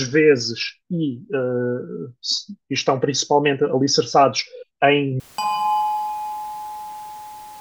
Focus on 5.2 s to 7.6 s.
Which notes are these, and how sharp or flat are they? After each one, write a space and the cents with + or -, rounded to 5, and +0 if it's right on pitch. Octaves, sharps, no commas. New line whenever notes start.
G#5 +35 C6 -20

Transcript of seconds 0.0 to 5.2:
vezes e, uh, estão principalmente alicerçados em